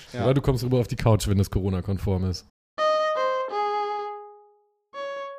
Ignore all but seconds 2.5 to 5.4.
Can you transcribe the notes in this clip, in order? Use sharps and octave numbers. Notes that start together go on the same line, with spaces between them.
D#5
C5
G#4
C#5